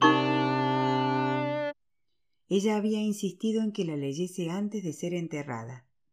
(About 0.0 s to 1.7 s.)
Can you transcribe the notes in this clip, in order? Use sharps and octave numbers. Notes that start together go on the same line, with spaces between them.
C3 D4 D#4 A#4 C#6